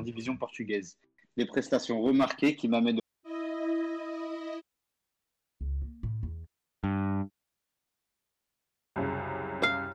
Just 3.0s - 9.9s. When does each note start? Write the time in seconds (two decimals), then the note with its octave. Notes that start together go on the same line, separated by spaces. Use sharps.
3.23 E4 D#5
5.61 C#2
5.82 A#3
6.03 A2
6.23 E2
6.84 G2
8.96 C2 F#2 C#3
9.63 F5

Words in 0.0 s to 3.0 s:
division portugaise. Des prestations remarquées qui m'amènent